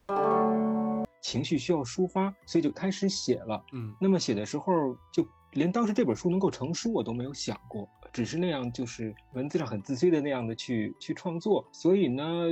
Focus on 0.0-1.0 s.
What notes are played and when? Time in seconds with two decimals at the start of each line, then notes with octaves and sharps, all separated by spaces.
0.09 G3
0.16 D3
0.23 A3
0.31 F#3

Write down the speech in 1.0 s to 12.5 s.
情绪需要抒发，所以就开始写了。嗯那么写的时候，就连当时这本书能够成书我都没有想过，只是那样就是文字上很自私的那样的去去创作。所以呢，